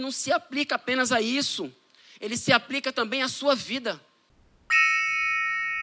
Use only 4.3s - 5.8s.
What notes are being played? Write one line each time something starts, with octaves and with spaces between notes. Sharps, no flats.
E6 A#6 C#7 D#7 E7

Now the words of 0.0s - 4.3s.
não se aplica apenas a isso. Ele se aplica também à sua vida,